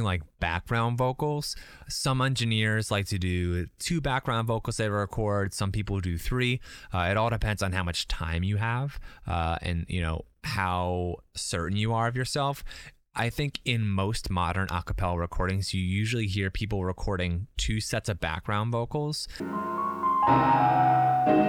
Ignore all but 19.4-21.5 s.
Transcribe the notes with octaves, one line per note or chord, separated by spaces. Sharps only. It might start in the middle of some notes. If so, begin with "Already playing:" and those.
Already playing: F#2 F3 G#3
C6
C#6
C6
G#5
C2 C3 D#3 A#5
A#5
G#5
F#5
F#5
D#3 G#3 D#4 F#4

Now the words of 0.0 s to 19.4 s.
like background vocals, some engineers like to do two background vocals they record. Some people do three. Uh, it all depends on how much time you have uh, and you know how certain you are of yourself. I think in most modern acapella recordings, you usually hear people recording two sets of background vocals.